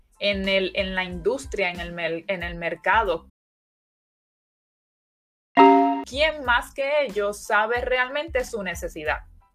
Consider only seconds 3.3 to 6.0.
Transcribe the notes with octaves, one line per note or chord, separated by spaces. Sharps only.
C#4 G4 F5 A#5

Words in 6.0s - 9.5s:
¿Quién más que ellos sabe realmente su necesidad?